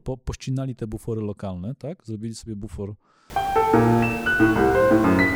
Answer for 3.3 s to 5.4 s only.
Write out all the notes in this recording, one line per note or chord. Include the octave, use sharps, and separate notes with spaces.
G5
A4
A#2
E7
F#6
A2
C2
C5
A2
F#2
B6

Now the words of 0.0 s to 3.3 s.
po, pościnali te bufory lokalne, tak? Zrobili sobie bufor